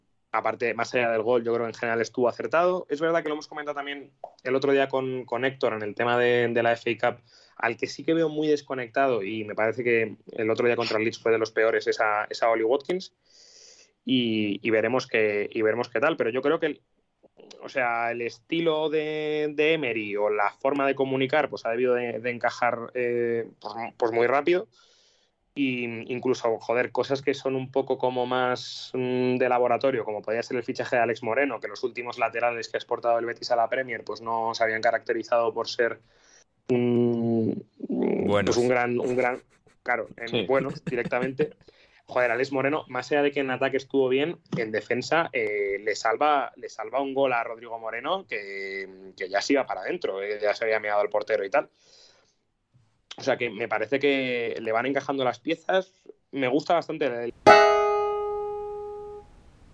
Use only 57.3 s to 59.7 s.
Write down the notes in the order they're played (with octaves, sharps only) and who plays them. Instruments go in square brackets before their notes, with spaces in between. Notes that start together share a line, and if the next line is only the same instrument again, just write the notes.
[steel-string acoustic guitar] G#4 [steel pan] D#5 E5 F#5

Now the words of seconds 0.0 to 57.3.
aparte, más allá del gol, yo creo que en general estuvo acertado. Es verdad que lo hemos comentado también el otro día con, con Héctor en el tema de, de la FA Cup al que sí que veo muy desconectado, y me parece que el otro día contra el Leeds fue de los peores, es a, Oli Watkins. Y, veremos qué, y veremos qué tal. Pero yo creo que el, o sea, el estilo de, Emery o la forma de comunicar pues ha debido de, encajar eh, pues, pues, muy rápido. Y incluso, joder, cosas que son un poco como más mm, de laboratorio, como podría ser el fichaje de Alex Moreno, que los últimos laterales que ha exportado el Betis a la Premier pues no se habían caracterizado por ser un, pues un gran, un gran, claro, en buenos directamente. Joder, Alex Moreno, más allá de que en ataque estuvo bien, en defensa eh, le, salva, le salva un gol a Rodrigo Moreno que, ya se iba para adentro, eh, ya se había meado el portero y tal. O sea que me parece que le van encajando las piezas. Me gusta bastante